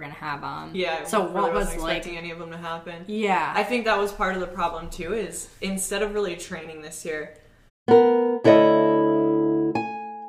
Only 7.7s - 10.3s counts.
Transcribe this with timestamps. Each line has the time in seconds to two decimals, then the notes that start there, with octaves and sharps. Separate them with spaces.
7.88 B3 A#4
8.44 D2 E4 A4 C#5 D#5
9.75 G#5